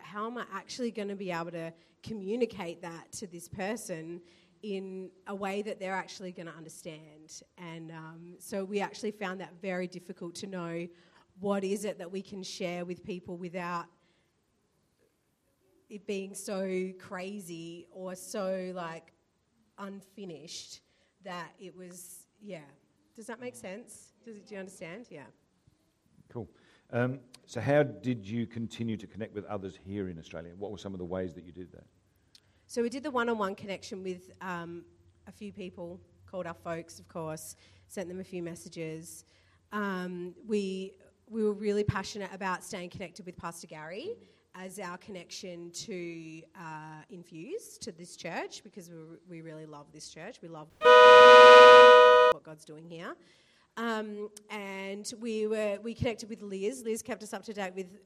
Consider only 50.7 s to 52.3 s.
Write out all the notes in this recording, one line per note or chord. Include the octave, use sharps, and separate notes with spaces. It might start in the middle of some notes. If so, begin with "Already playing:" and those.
B4 D#5